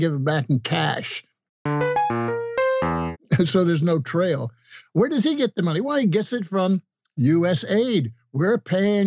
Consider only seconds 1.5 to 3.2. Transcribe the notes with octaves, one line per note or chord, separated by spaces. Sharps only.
D3
B4
G#5
A#2
A#4
C5
E2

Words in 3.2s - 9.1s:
so there's no trail. Where does he get the money? Well, he gets it from U.S. aid. We're paying